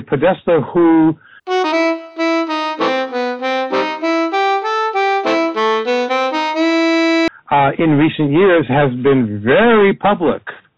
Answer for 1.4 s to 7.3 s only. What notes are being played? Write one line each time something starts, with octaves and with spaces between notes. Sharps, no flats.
F#4
D#4
E4
E4
D#4
E3 A3 C4
B3
C4
G3 C4 D#4
E4
G4
A4
G4
A3 C4 E4
A3
B3
C4
D#4
E4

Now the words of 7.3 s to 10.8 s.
uh, in recent years has been very public